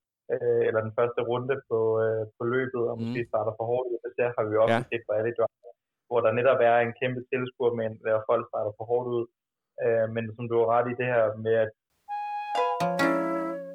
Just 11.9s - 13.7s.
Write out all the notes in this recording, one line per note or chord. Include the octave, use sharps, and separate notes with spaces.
G#5
B4 F5
F3 C#5
G#3 A#3 C#4 D4 E4